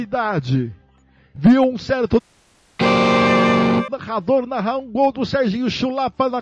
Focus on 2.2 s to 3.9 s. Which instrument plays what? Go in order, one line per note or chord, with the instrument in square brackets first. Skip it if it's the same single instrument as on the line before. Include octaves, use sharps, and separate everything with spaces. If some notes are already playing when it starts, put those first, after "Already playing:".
[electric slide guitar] F#3 A#3 G4 [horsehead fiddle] C5 D5